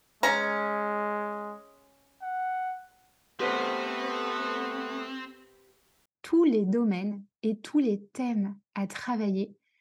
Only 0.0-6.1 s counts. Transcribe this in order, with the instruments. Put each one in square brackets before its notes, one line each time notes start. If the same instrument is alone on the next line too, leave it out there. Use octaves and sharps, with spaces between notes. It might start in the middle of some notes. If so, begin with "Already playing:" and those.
[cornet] G#3 [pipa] C#4 A#5
[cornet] F#5
[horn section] A3 B3 [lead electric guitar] C4 [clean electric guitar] G4 B4 C5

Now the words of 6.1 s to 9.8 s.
tous les domaines et tous les thèmes à travailler